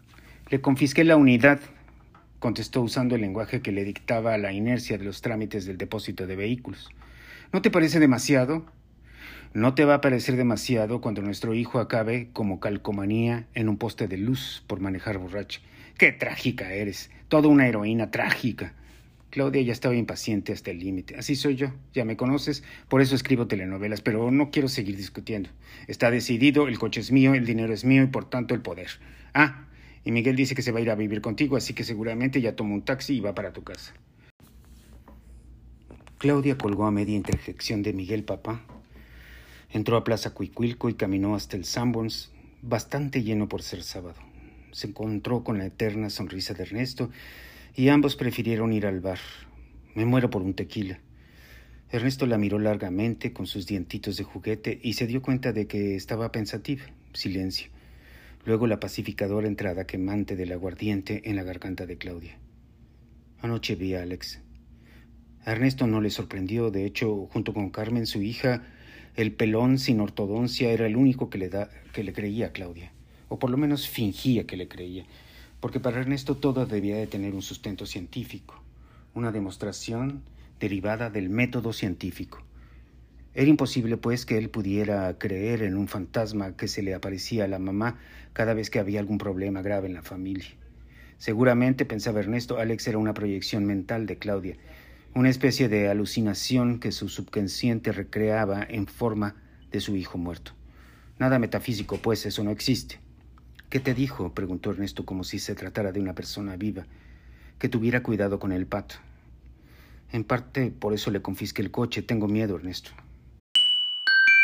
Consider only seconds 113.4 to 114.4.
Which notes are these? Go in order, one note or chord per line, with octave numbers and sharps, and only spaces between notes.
F#7
G6
D7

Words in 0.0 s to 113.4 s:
Le confisqué la unidad, contestó usando el lenguaje que le dictaba la inercia de los trámites del depósito de vehículos. ¿No te parece demasiado? No te va a parecer demasiado cuando nuestro hijo acabe como calcomanía en un poste de luz por manejar borracho. ¡Qué trágica eres! Toda una heroína trágica. Claudia ya estaba impaciente hasta el límite. Así soy yo, ya me conoces, por eso escribo telenovelas, pero no quiero seguir discutiendo. Está decidido, el coche es mío, el dinero es mío y por tanto el poder. Ah, y Miguel dice que se va a ir a vivir contigo, así que seguramente ya toma un taxi y va para tu casa. Claudia colgó a media interjección de Miguel Papá. Entró a Plaza Cuicuilco y caminó hasta el Sanborns, bastante lleno por ser sábado. Se encontró con la eterna sonrisa de Ernesto y ambos prefirieron ir al bar. Me muero por un tequila. Ernesto la miró largamente con sus dientitos de juguete y se dio cuenta de que estaba pensativa. Silencio. Luego la pacificadora entrada quemante del aguardiente en la garganta de Claudia. Anoche vi a Alex. A Ernesto no le sorprendió, de hecho, junto con Carmen, su hija, el pelón sin ortodoncia era el único que le, da, que le creía a Claudia, o por lo menos fingía que le creía, porque para Ernesto todo debía de tener un sustento científico, una demostración derivada del método científico. Era imposible, pues, que él pudiera creer en un fantasma que se le aparecía a la mamá cada vez que había algún problema grave en la familia. Seguramente, pensaba Ernesto, Alex era una proyección mental de Claudia, una especie de alucinación que su subconsciente recreaba en forma de su hijo muerto. Nada metafísico, pues eso no existe. ¿Qué te dijo? preguntó Ernesto como si se tratara de una persona viva. Que tuviera cuidado con el pato. En parte por eso le confisqué el coche. Tengo miedo, Ernesto.